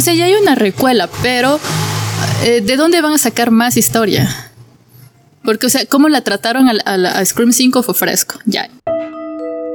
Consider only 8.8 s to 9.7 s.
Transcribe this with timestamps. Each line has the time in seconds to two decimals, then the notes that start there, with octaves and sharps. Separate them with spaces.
8.87 D#4 E5
9.13 D#4
9.39 B4